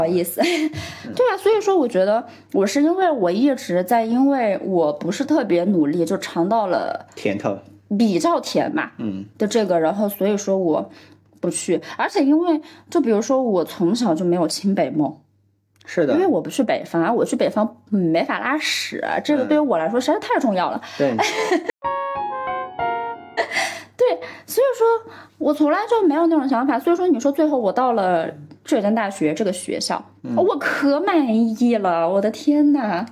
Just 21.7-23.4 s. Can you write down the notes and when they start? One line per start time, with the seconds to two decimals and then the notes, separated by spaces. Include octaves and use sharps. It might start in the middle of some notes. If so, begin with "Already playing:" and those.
21.84 C#5 A#5
22.15 G#5
22.31 C5
22.47 F#5
22.79 A#4 F5